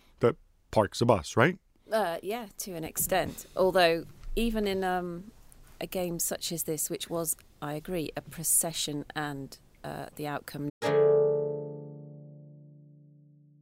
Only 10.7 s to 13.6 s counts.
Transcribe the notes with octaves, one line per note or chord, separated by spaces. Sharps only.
D3 F3 A3 D4 G#4 A#4